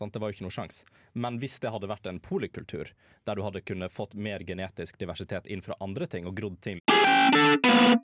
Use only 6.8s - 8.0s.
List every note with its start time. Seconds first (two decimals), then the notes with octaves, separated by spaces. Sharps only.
6.90 G4 G#4
7.05 C#4 G5
7.33 D4 A4
7.64 A#3 B3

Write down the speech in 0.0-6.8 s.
Sant? Det var jo ikke noe sjans. Men hvis det hadde vært en polikultur, der du hadde kunnet fått mer genetisk diversitet inn fra andre ting og grodd ting